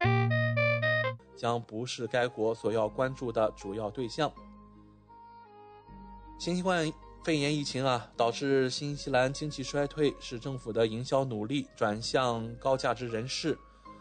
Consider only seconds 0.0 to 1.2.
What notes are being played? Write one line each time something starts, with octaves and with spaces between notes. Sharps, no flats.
F4
A#2 G4
D#5
D5
D#5
C5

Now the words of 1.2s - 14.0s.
将不是该国所要关注的主要对象。新冠肺炎疫情啊，导致新西兰经济衰退，使政府的营销努力转向高价值人士。